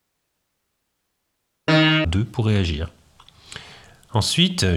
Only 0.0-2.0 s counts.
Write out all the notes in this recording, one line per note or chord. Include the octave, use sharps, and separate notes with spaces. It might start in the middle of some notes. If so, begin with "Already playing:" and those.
D#3